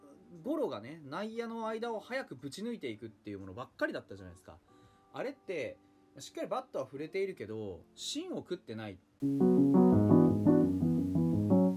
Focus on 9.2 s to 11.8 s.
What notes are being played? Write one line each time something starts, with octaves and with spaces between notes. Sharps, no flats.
C#3
F#3 B3 F#4
C#3
F#3 B3 F#4
G#2
E3 B3 D4 F#4
G#2
E3 B3 D4 F#4
F#2
E3 B3
F#2
E3 B3
G#2
F#3 C#4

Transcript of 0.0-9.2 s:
ゴロがね内野の間を早くぶち抜いていくっていうものばっかりだったじゃないですか。あれってしっかりバットは触れているけど芯を食ってないっ